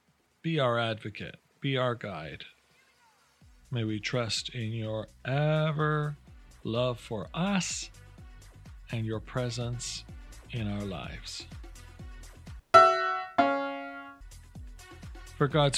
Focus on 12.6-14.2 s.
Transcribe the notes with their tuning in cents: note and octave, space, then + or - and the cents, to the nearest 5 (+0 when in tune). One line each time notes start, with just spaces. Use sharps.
F#4 +10 E5 +15
C#4 +0 F5 +0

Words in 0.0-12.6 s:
be our advocate, be our guide. May we trust in your ever love for us and your presence in our lives.